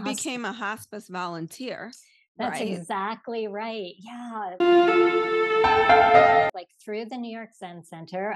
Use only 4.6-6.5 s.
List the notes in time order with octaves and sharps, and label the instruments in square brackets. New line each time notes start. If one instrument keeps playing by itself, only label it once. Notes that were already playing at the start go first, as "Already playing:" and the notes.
Already playing: [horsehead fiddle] F4
A4
[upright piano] G5 A5
F5 G5
D#5 F5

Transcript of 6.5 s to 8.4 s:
Like through the New York Zen Center,